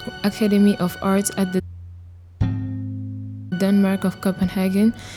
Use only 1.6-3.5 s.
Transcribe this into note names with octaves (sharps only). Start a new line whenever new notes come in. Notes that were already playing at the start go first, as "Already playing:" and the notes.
Already playing: F2
G#2 F3 C4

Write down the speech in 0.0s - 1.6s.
Academy of Arts at the